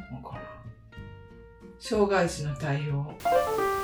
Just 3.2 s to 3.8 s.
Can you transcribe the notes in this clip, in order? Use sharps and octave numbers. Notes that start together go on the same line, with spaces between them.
F5
C5
D5
A4
G4